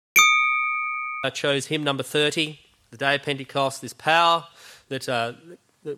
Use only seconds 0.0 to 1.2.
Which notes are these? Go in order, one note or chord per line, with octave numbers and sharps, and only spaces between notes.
D#6 C#7 D7